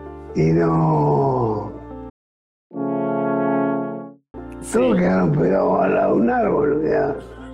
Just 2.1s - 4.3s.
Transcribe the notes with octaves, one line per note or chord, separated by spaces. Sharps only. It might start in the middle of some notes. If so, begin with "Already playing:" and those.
C#3 F3 A3 C#4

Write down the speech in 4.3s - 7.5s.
Todos quedaron pegados de un árbol.